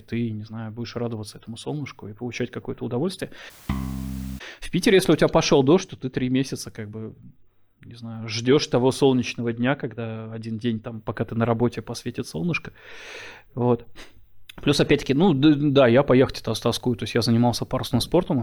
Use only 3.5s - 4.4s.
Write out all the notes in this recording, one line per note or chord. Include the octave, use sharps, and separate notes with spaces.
C2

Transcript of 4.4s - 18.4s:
В Питере, если у тебя пошел дождь, то ты три месяца, как бы, не знаю, ждешь того солнечного дня, когда один день там, пока ты на работе, посветит солнышко. Вот. Плюс, опять-таки, ну, да, я по яхте-то тоскую, то есть я занимался парусным спортом, у